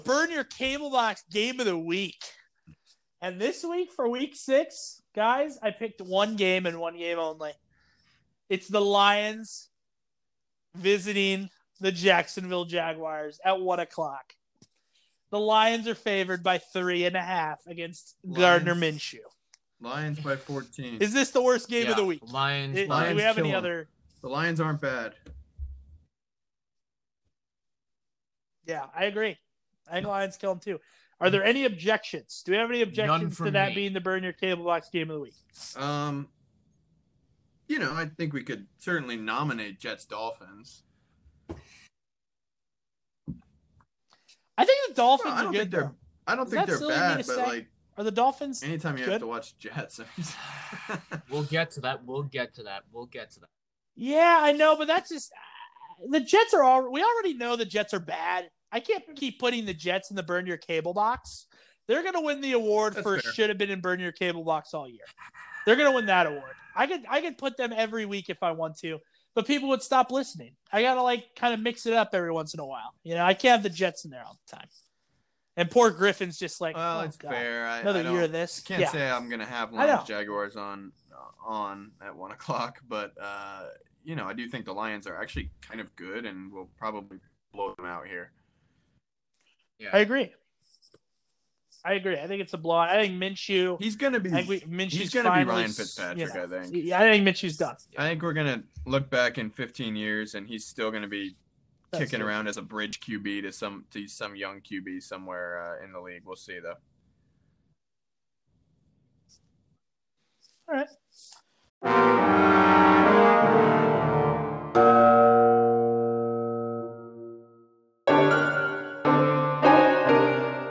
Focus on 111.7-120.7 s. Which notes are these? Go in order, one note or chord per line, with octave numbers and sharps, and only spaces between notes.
A#2 F3 B3 C4 F4 G4
F#2 A2 G3 C#4 D#4
G#3 A#3
A#2 D3 D#3 G3 A3
D#2 A#2 D3
A#2 F#5
D3 D4 G4 C#5
F6 F#6
D3 C4
D4 D#4 F#4 C5 C#5 G#5
C3 D4 A#4